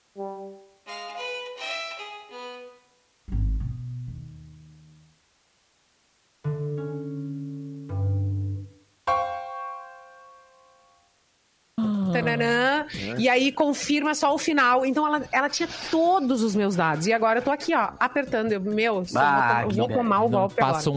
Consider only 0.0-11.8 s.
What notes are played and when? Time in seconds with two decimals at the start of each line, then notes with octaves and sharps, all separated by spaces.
0.17 G3
0.86 G#3 F5
1.16 B4
1.57 E5 G5
1.99 G#4
2.31 B3
3.28 G#1 G3
3.60 B2
4.07 D#2
6.44 D3
6.77 C#4
7.89 G2
9.07 C5 F5 G5 C#6